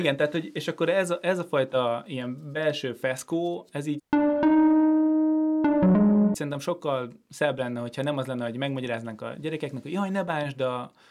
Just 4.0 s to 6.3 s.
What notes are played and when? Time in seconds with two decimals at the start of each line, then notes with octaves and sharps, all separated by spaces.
4.13 D4
4.43 D#4
5.64 D4
5.83 F#3
5.95 G#3